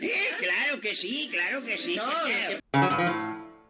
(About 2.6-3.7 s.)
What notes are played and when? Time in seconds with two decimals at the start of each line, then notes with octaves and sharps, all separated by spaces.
2.74 C#3
2.82 F#3
2.90 G2
2.98 F3
3.07 A2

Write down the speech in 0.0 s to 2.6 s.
Sí, claro que sí, claro que sí. Todo